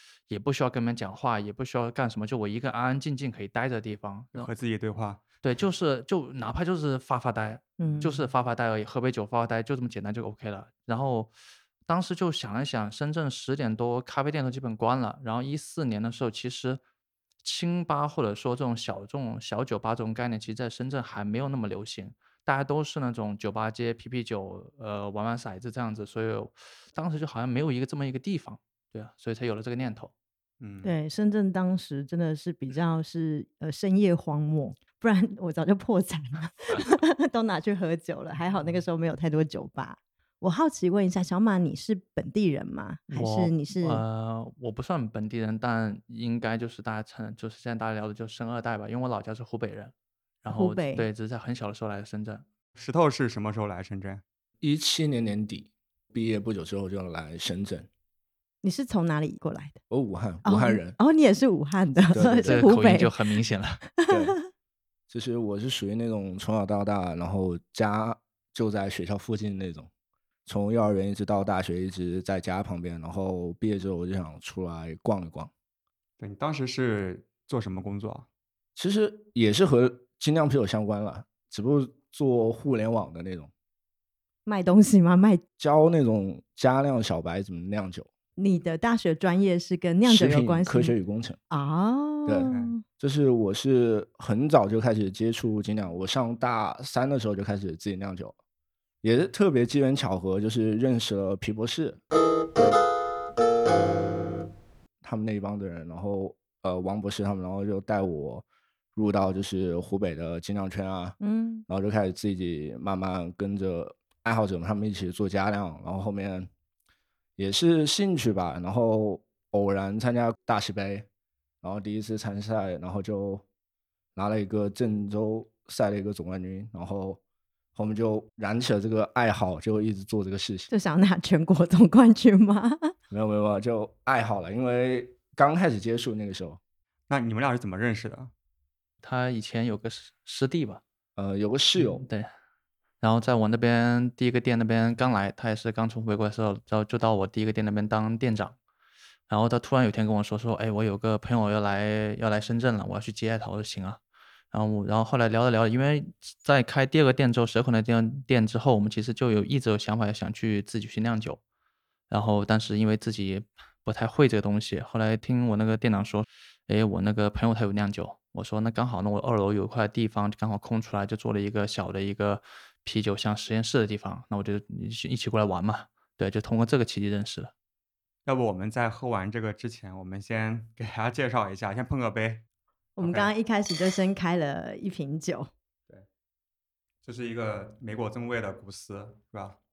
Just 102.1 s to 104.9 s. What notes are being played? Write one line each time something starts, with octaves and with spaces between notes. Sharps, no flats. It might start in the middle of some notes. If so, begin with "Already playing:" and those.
D#3 E3 G#4 A4
D2 G#2 C3 D#3 A#3
F4 G#4 A4 B4
A#2 A4
A1 G2 F3 F#5 G#5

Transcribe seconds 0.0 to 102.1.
也不需要跟别人讲话，也不需要干什么，就我一个安安静静可以待着的地方。然后和自己对话。对，就是就哪怕就是发发呆，嗯，就是发发呆而已，喝杯酒发发呆，就这么简单就 OK 了。然后当时就想了想，深圳十点多咖啡店都基本关了。然后一四年的时候，其实清吧或者说这种小众小酒吧这种概念，其实在深圳还没有那么流行，大家都是那种酒吧街、啤啤酒，呃，玩玩骰子这样子。所以当时就好像没有一个这么一个地方，对啊，所以才有了这个念头。嗯，，对，深圳当时真的是比较是呃深夜荒漠，不然我早就破产了，都拿去喝酒了。还好那个时候没有太多酒吧。我好奇问一下，小马，你是本地人吗？还是你是？呃，我不算本地人，但应该就是大家称，就是现在大家聊的就是生二代吧，因为我老家是湖北人，然后湖北对，只是在很小的时候来的深圳。石头是什么时候来深圳？一七年年底毕业不久之后就来深圳，你是从哪里过来的？我武汉哦武汉人，哦，你也是武汉的，对对这是湖北。个口音就很明显了。对，就是我是属于那种从小到大，然后家就在学校附近那种，从幼儿园一直到大学一直在家旁边，然后毕业之后我就想出来逛一逛。对你当时是做什么工作？啊其实也是和精酿啤酒相关了，只不过做互联网的那种，卖东西吗？卖教那种加酿小白怎么酿酒，你的大学专业是跟酿酒有关系科学与工程。啊？对就是我是很早就开始接触精酿，我上大三的时候就开始自己酿酒，也是特别机缘巧合，就是认识了皮博士